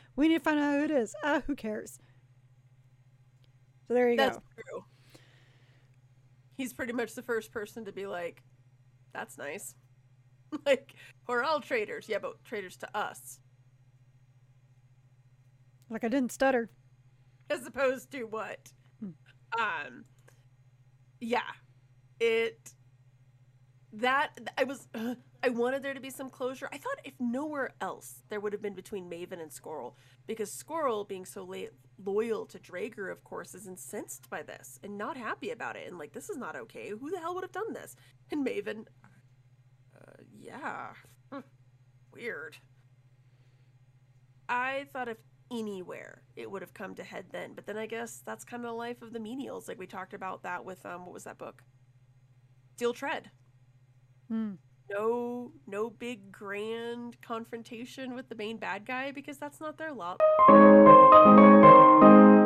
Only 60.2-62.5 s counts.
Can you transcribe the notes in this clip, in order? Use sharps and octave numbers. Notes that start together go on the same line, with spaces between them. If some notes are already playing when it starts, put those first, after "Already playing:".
Already playing: D#5 D#6
C6
G#3 C4 D#4 C#5 C#6
D#3 C5 C6
D#5 D#6
G#3 C4 D#4
C#5 C#6
D#3 C5 C6
G#3 C4 D#4 D#5 D#6